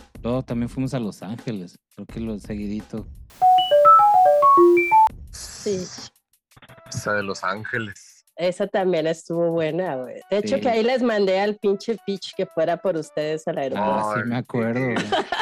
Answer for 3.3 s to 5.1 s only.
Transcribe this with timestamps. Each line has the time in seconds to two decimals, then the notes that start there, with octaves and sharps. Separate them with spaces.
3.42 F#5
3.58 F#7
3.71 D5
3.85 E6
3.99 G#5
4.14 F#5
4.25 D5
4.42 C#6
4.57 F4
4.77 D7
4.91 A5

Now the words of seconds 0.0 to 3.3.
luego también fuimos a Los Ángeles, creo que lo seguidito.